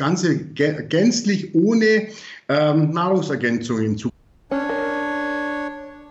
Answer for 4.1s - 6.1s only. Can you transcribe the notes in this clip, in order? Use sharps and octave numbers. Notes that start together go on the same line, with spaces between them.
C#4 D4 C#5
A#4